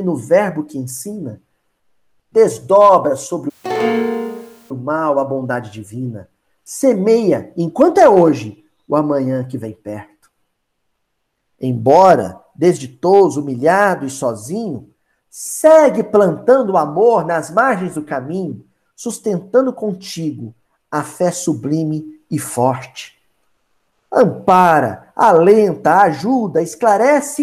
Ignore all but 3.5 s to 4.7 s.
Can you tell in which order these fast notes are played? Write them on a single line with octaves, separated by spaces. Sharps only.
F#4 A4 G#3 A#3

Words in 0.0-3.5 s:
e no verbo que ensina. Desdobra sobre